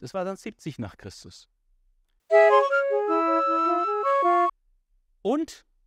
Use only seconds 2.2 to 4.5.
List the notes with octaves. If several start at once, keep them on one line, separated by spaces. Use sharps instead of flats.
G#4 E5
C#5 C6
C#6
C#5 F6
G#4
E4 E6
C#5
E4
F4
G#4
C#5 C#6
F4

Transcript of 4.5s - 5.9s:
Und